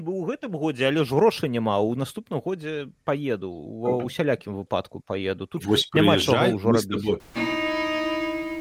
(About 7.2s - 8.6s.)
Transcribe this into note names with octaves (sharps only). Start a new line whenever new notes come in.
D#4 E4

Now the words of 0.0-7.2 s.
быў у гэтым годзе але ж грошай няма. У наступным годзе поеду ва усялякім выпадку поеду тут няма ўжо